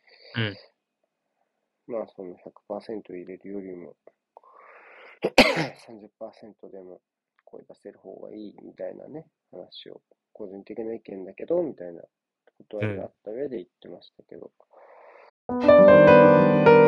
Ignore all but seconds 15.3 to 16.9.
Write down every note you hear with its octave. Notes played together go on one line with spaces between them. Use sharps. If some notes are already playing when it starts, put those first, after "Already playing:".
B3
D4 D5
G3
C5
D#3
B3 B4
D4
G3
D#3
B3 A#4